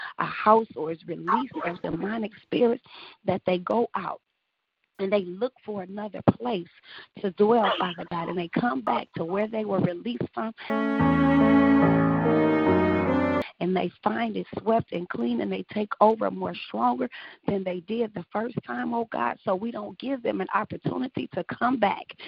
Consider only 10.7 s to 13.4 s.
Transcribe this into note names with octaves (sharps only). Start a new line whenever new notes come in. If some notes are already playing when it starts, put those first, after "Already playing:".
Already playing: A3 C#4
E2
A3
A1
A#3 D#4
F#2
C4 D4